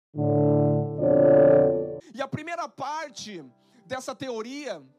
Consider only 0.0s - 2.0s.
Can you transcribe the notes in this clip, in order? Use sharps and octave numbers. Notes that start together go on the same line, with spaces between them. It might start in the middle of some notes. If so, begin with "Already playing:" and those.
A2 D3
F2 B2 D3 F3 C#5 D5